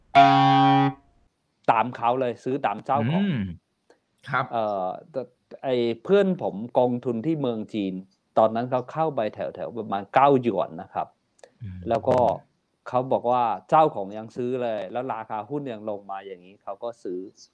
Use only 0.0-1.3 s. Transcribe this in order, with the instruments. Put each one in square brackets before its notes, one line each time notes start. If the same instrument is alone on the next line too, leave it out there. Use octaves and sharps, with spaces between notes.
[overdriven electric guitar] C#3 [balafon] F5 [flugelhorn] G5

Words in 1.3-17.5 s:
ตามเขาเลยซื้อตามเจ้าของมครับเอ่อแต่ไอ้เพื่อนผมกองทุนที่เมืองจีนตอนนั้นเขาเข้าไปแถวแถวๆประมาณเก้าหยวนนะครับแล้วก็เขาบอกว่าเจ้าของยังซื้อเลย แล้วราคาหุ้นยังลงมาอย่างนี้เขาก็ซื้อ